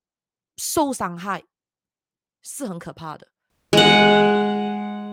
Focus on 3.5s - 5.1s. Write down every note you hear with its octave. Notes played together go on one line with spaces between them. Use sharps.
G#3 F#5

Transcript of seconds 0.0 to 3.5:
受伤害是很可怕的，